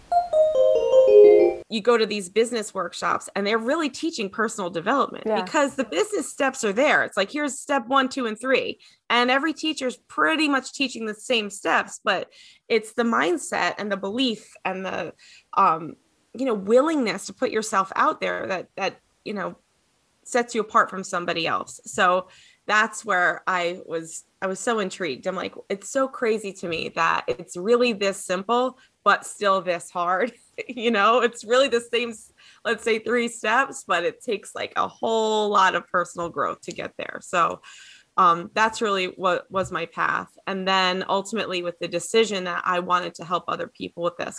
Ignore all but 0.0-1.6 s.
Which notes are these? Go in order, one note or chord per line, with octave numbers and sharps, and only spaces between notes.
F5
D#5
C5
A#4
C5
G#4
F4
G4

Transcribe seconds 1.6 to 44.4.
you go to these business workshops and they're really teaching personal development yeah. because the business steps are there. It's like here's step one, two, and three. And every teacher's pretty much teaching the same steps, but it's the mindset and the belief and the um, you know, willingness to put yourself out there that that, you know, sets you apart from somebody else. So that's where I was I was so intrigued. I'm like, it's so crazy to me that it's really this simple, but still this hard. you know, it's really the same, let's say three steps, but it takes like a whole lot of personal growth to get there. So um, that's really what was my path. And then ultimately with the decision that I wanted to help other people with this,